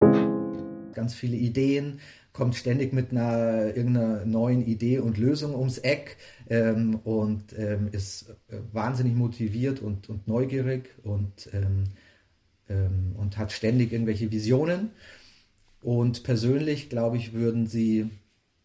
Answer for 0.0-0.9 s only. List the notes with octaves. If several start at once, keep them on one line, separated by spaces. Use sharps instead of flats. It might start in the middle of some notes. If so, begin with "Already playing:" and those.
C#3 E3 G#3 C4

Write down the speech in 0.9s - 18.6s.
ganz viele Ideen, kommt ständig mit einer irgendeiner neuen Idee und Lösung ums Eck ähm, und ähm, ist äh, wahnsinnig motiviert und, und neugierig und, ähm, ähm, und hat ständig irgendwelche Visionen. Und persönlich, glaube ich, würden sie